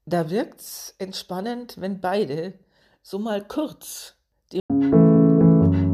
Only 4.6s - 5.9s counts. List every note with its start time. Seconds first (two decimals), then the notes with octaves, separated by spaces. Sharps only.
4.70 C#3
4.92 E3 A3
5.15 C#3
5.38 E3 A3
5.61 F#2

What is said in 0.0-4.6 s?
da wirkt es entspannend, wenn beide so mal kurz die